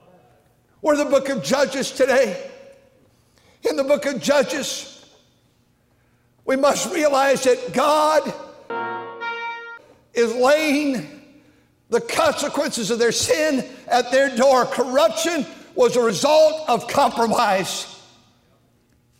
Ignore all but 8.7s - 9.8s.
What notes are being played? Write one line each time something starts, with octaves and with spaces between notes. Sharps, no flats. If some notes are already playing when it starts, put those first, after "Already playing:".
Already playing: A#2 F#3 A3 C4 A#4
A#4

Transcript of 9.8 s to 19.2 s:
is laying the consequences of their sin at their door. Corruption was a result of compromise.